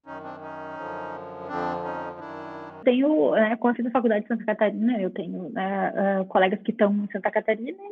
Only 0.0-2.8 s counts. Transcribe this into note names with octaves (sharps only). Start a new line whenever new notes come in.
F#2 D#3 C#4 D#4
C4 D4
C#4 D#4
F#2 D3 F3
F2 D3 F3 C4 D4
C#4 D#4
F#2 D#3 D4 E4